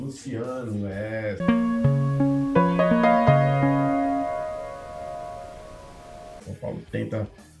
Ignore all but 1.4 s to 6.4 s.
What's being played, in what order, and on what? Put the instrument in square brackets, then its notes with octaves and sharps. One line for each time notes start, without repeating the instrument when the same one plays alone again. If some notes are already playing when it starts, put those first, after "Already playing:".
Already playing: [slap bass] F3 [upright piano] C#5
[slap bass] A#3
C#3
C#4
[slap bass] F3 [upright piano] B4 C#5
[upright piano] C#5 D#5
[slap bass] A#3
[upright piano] D#5 F5
[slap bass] C#3 [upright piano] D#5 F5
[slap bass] C#4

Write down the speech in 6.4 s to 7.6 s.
São Paulo tenta,